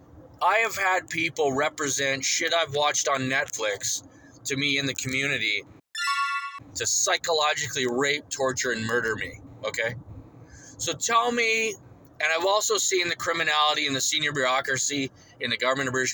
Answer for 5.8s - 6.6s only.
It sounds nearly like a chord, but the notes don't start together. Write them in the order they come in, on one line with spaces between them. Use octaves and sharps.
A6 F6 B6 E7 C#6